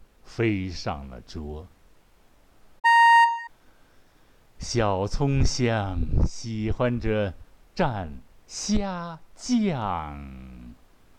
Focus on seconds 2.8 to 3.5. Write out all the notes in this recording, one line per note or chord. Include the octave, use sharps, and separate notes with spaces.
A#5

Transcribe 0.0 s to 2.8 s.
飞上了桌。